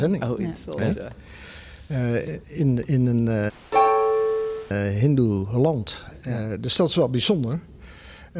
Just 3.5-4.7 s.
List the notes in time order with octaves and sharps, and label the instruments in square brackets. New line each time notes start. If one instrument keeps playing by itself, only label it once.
[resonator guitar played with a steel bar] A4 C#5 G5